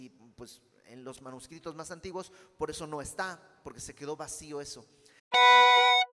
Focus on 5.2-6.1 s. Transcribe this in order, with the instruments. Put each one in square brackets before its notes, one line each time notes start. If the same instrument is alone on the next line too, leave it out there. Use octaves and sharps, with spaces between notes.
[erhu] B4 [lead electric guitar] F#5